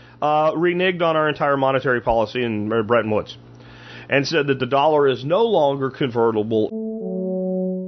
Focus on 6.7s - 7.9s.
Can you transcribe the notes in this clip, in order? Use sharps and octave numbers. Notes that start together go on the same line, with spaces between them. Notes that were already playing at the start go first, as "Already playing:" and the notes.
Already playing: A3
F#3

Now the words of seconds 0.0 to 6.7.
uh, reneged on our entire monetary policy in Bretton Woods and said that the dollar is no longer convertible